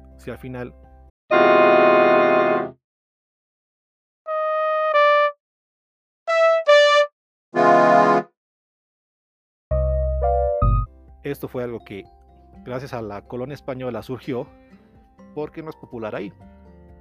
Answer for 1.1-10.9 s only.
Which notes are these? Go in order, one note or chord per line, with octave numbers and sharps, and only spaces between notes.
E2 C3 G#3 F4 F#4 D#5
D#5
D5
E5
D5
C#3 E3 G#3 B3 F4
C2 D#5
B4 D5 F5
G1 A#2 D#6